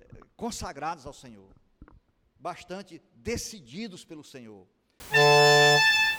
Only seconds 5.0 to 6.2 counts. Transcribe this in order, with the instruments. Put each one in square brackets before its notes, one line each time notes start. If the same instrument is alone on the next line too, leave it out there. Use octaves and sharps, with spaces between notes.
[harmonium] D3 [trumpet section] G#5 A5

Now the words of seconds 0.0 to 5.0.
consagrados ao Senhor, bastante decididos pelo Senhor,